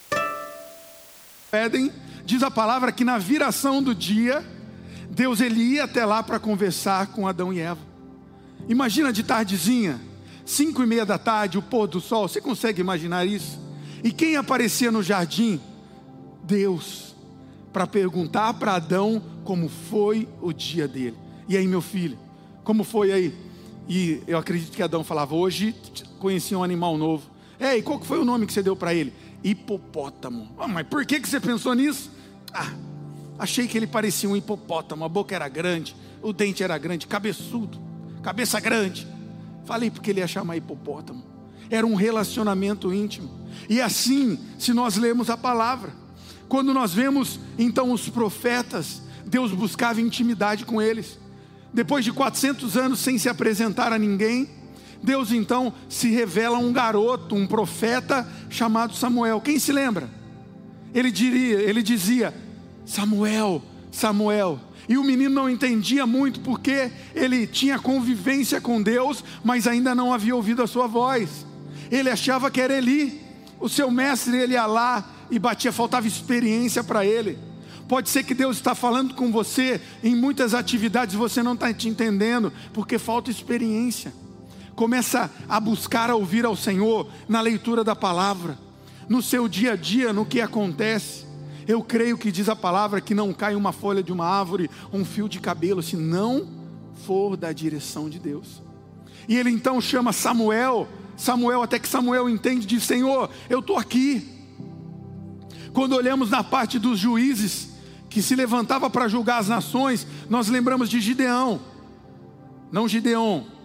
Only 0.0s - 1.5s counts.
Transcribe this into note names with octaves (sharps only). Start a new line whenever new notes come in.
D5 E5